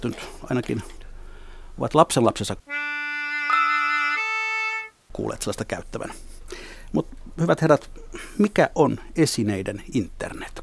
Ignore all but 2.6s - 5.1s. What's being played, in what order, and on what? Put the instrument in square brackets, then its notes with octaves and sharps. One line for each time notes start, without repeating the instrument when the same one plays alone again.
[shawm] D4
[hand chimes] D#6 E6
[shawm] A4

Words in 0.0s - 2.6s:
nyt ainakin ovat lapsenlapsensa